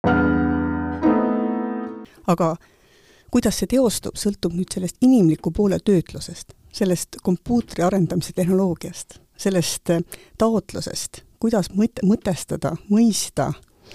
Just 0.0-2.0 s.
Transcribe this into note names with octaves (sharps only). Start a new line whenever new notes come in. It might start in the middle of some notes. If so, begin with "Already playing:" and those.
E2 G2 B3 F#5 F6
A3 B3 C4 D#4 E4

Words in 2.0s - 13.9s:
aga kuidas see teostub, sõltub nüüd sellest inimliku poole töötlusest, sellest kompuutri arendamise tehnoloogiast, sellest äh, taotlusest, kuidas mõt-, mõtestada, mõista